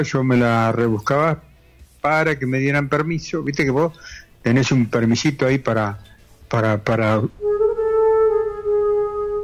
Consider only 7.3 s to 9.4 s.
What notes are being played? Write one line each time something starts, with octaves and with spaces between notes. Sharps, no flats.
G#4
A4
A#4
A4
G#4
G#4
G#4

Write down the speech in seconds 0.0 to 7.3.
yo me la rebuscaba para que me dieran permiso, viste que vos tenés un permisito ahí para, para, para